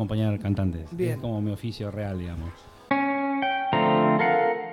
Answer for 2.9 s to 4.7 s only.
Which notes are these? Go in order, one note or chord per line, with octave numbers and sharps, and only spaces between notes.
C#4
G5
D3 F3 A3 C4 A#5
A4 A#4 F5 F#5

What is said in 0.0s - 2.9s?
acompañar cantantes. Bien. Es como mi oficio real, digamos.